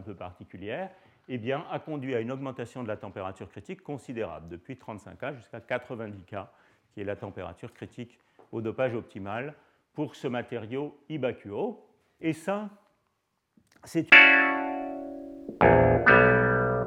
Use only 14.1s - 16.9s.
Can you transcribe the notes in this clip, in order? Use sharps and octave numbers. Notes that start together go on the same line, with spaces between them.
C#4 E4 F#4 D5 F5 A5
A#1 E2
B1 G3 B3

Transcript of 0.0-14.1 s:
peu particulière, eh a conduit à une augmentation de la température critique considérable, depuis 35 K jusqu'à 90 K, qui est la température critique au dopage optimal pour ce matériau IBAQO. Et ça, c'est